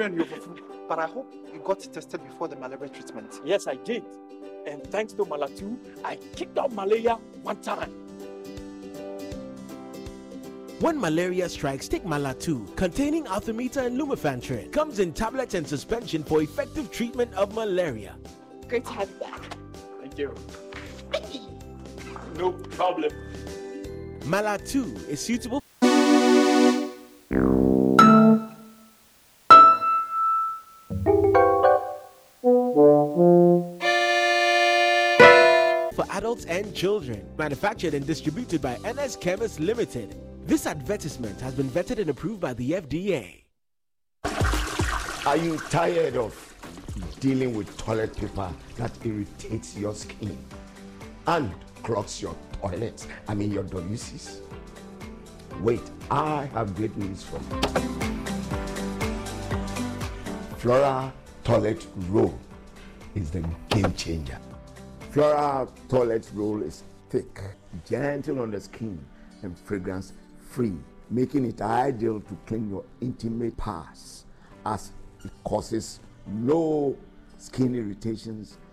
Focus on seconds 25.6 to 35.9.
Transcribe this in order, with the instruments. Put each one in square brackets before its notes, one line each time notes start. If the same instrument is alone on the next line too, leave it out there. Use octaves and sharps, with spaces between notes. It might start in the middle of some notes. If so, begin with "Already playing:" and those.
[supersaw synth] B3 D4 F#4
[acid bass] F#1 [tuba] C2
[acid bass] D#3 [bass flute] A3 [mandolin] E6
[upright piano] E6
[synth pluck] E2 G2
E4 G4 G#4
G1 G4
B4 C5 F5 G5 C#6
C5 D5 F#5 G5
[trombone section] B3
D3
F3
[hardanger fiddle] F4 D5
[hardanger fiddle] F4 [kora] B4 D5 E5